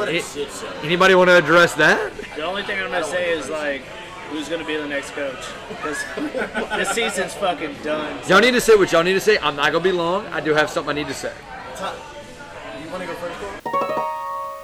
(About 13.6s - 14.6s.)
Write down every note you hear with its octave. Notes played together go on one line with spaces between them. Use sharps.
A#5
C#5
E6
D#5
A#5